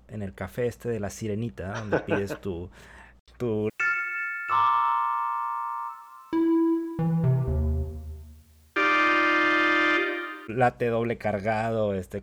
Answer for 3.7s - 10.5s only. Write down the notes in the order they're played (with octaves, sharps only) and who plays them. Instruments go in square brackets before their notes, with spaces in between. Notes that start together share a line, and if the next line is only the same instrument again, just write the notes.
[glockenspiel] F6 A6 C#7 E7
A#5 C6 D6 E6 E7
[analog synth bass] E4
E3
C3
D#2
[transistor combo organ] D#4 F4 G4 D5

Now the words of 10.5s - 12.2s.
doble cargado, este,